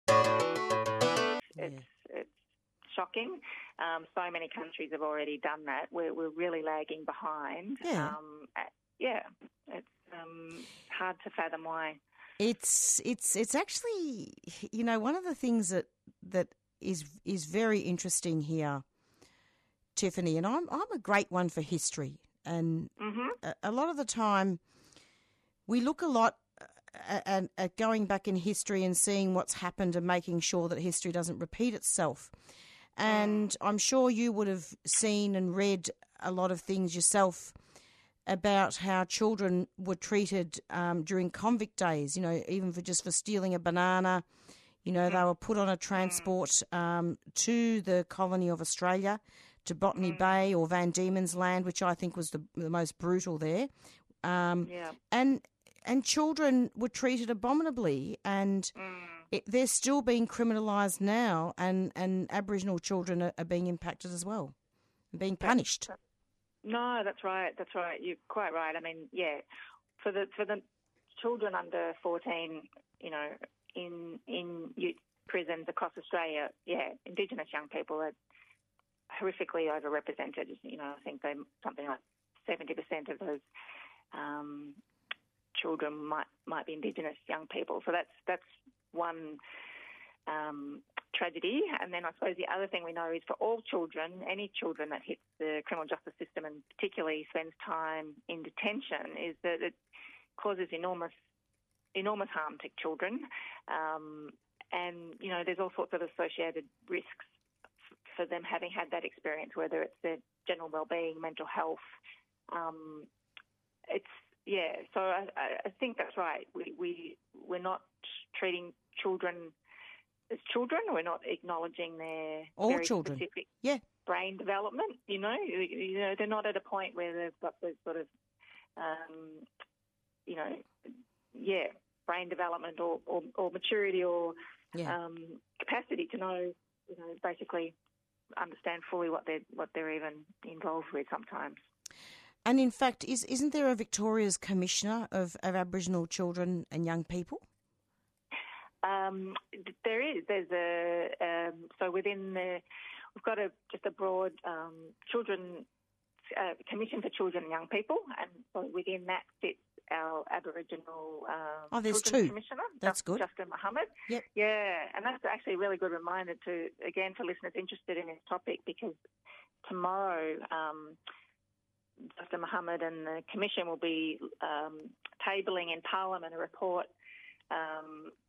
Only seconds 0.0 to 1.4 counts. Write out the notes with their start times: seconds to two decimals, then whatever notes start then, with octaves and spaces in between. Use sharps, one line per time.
0.08 A2 D4 F#4
0.24 A2
0.40 E3
0.56 A3
0.70 A2
0.86 A2
1.01 E3 B3 D4
1.16 A3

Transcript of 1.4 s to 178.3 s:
it's, it's shocking. Um, so many countries have already done that. We're, we're really lagging behind. Yeah. Um, yeah, it's um, hard to fathom why. It's it's it's actually you know one of the things that that is is very interesting here, Tiffany, and I'm I'm a great one for history, and mm-hmm. a, a lot of the time we look a lot uh, at, at, at going back in history and seeing what's happened and making sure that history doesn't repeat itself. And mm. I'm sure you would have seen and read a lot of things yourself about how children were treated um, during convict days. You know, even for just for stealing a banana. You know, they mm. were put on a mm. transport um, to the colony of Australia, to Botany Bay or Van Diemen's Land, which I think was the, the most brutal there. Um, Yeah. And and children were treated abominably, and it, they're still being criminalised now, and, and Aboriginal children are, are being impacted as well, being punished. No, that's right. That's right. You're quite right. I mean, yeah, for the for the children under 14, you know, in in youth prisons across Australia, yeah, Indigenous young people are horrifically overrepresented. You know, I think they something like 70% of those um, children might might be Indigenous young people. So that's that's one um, tragedy. And then I suppose the other thing we know is for all children, any children that hits the criminal justice system and particularly spends time in detention, is that it causes enormous enormous harm to children. Um, and you know, there's all sorts of associated risks for them having had that experience, whether it's their general well-being, mental health. Um, it's yeah. So I, I think that's right. We we we're not treating children as children. We're not acknowledging their All very children. specific Yeah. brain development. You know, you, you know, they're not at a point where they've got the sort of, um, you know, yeah, brain development or, or, or maturity or Yeah. um, capacity to know, you know, basically understand fully what they're what they're even involved with sometimes. And in fact, is isn't there a Victoria's Commissioner of, of Aboriginal children and young people? Um, there is. There's a um, so within the we've got a just a broad um, children uh, commission for children and young people, and so within that sits our Aboriginal um, Oh, there's Children's two. Commissioner. That's Just- good. Justin Mohamed. Yep. Yeah, and that's actually a really good reminder to again for listeners interested in this topic because tomorrow. Um, Justin Mohamed and the Commission will be um, tabling in Parliament a report. Um,